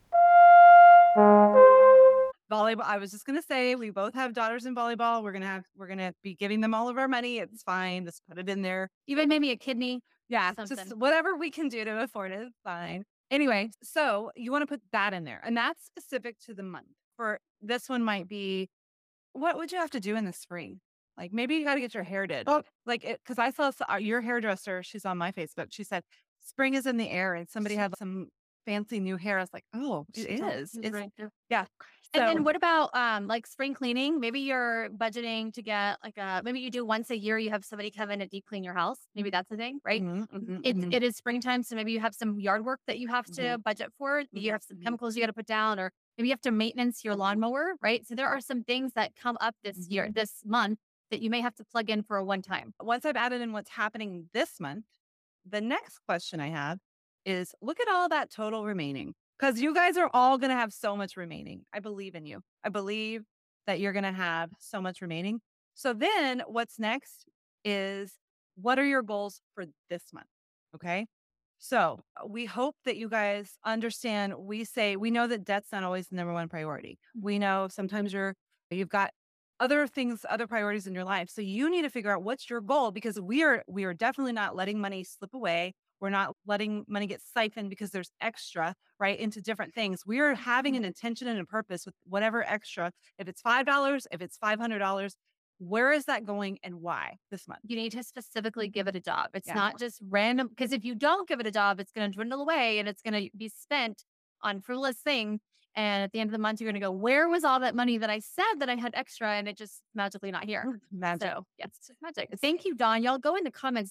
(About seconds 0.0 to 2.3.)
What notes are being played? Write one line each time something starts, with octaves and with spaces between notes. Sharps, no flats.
F5
G#3
C5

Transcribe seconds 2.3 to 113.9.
volleyball. volleyball. I was just gonna say we both have daughters in volleyball. We're gonna have we're gonna be giving them all of our money. It's fine. Just put it in there. Even maybe a kidney. Yeah, something. just whatever we can do to afford it. Fine. Anyway, so you want to put that in there, and that's specific to the month. For this one, might be what would you have to do in the spring? Like maybe you got to get your hair did. Oh, like because I saw your hairdresser. She's on my Facebook. She said spring is in the air, and somebody had some fancy new hair. I was like, oh, it is. It's, right yeah. So, and then what about um like spring cleaning? Maybe you're budgeting to get like a maybe you do once a year. You have somebody come in and deep clean your house. Maybe that's the thing, right? Mm-hmm, mm-hmm, it, mm-hmm. it is springtime, so maybe you have some yard work that you have to mm-hmm. budget for. You mm-hmm, have some mm-hmm. chemicals you got to put down, or maybe you have to maintenance your lawnmower, right? So there are some things that come up this year, this month that you may have to plug in for a one time. Once I've added in what's happening this month, the next question I have is look at all that total remaining because you guys are all going to have so much remaining. I believe in you. I believe that you're going to have so much remaining. So then what's next is what are your goals for this month? Okay. So uh, we hope that you guys understand. We say, we know that debt's not always the number one priority. We know sometimes you're, you've got other things, other priorities in your life. So you need to figure out what's your goal because we are, we are definitely not letting money slip away we're not letting money get siphoned because there's extra, right, into different things. We are having an mm-hmm. intention and a purpose with whatever extra. If it's $5, if it's $500, where is that going and why this month? You need to specifically give it a job. It's yeah. not just random, because if you don't give it a job, it's going to dwindle away and it's going to be spent on frivolous things. And at the end of the month, you're going to go, where was all that money that I said that I had extra and it just magically not here? Magic. So, yes, magic. Thank you, Don. Y'all go in the comments.